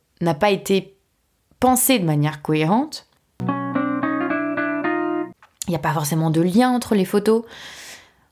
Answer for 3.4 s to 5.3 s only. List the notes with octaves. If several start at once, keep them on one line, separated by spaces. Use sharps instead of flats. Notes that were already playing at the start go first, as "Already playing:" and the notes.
Already playing: B2 F#3 B3
C#4
C4 D4
C#4 D#4
F4
D4 E4
D4 E4
D#4 F4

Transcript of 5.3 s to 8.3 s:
Il n'y a pas forcément de lien entre les photos.